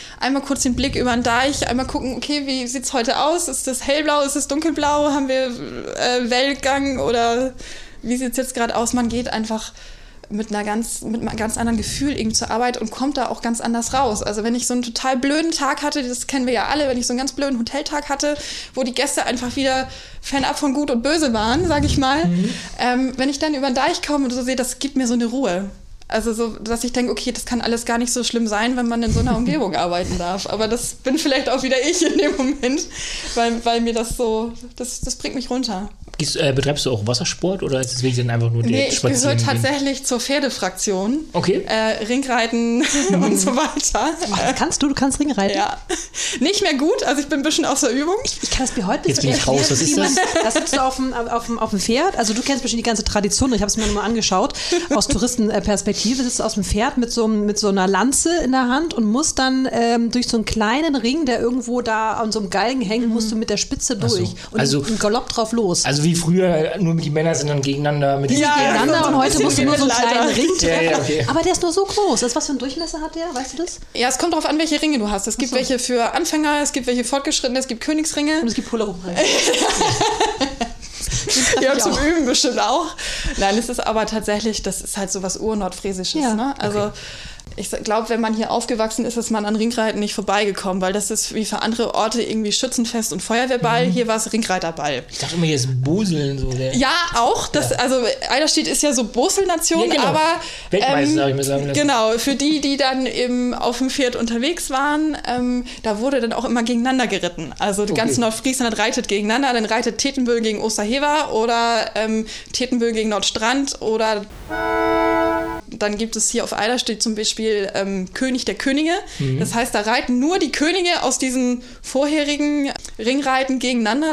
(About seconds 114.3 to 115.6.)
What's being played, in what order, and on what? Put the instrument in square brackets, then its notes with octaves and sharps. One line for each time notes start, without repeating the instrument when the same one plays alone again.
[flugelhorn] E4 [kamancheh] A4 [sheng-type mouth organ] F#5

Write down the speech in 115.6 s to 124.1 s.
dann gibt es hier auf Eiderstedt zum Beispiel ähm, König der König Könige. Mhm. Das heißt, da reiten nur die Könige aus diesen vorherigen Ringreiten gegeneinander.